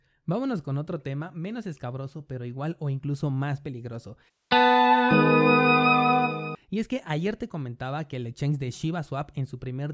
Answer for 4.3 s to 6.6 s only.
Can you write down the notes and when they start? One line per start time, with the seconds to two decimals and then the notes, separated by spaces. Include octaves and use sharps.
4.52 B3 A5
5.11 D#3 G#3 D#6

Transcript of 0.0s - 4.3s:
Vámonos con otro tema menos escabroso pero igual o incluso más peligroso.